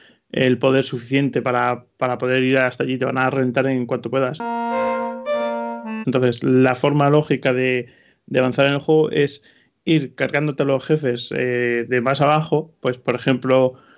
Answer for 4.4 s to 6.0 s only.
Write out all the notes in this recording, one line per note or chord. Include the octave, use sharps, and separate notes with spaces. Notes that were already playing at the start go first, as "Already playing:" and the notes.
Already playing: A#3
C5
A#3 D5
A3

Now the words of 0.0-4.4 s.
el poder suficiente para, poder ir hasta allí, te van a rentar en cuanto puedas.